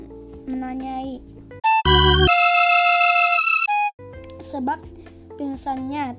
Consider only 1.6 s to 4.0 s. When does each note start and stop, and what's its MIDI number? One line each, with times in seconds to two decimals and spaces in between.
1.64 1.80 81
1.85 2.27 38
1.85 2.27 66
1.85 2.12 83
1.85 2.27 91
2.27 3.36 77
2.27 3.65 88
3.68 3.87 80